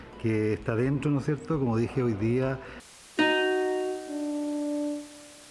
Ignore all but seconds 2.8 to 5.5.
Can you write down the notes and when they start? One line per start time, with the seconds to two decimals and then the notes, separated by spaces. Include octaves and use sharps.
3.19 D#4 F#4
4.10 D4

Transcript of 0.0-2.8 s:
que está dentro, ¿no es cierto? Como dije hoy día,